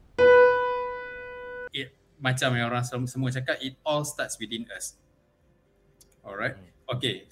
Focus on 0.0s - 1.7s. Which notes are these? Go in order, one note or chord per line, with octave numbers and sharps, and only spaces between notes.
B4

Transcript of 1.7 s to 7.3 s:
It, macam yang orang semua cakap it all starts within us. Alright? Hmm. okay.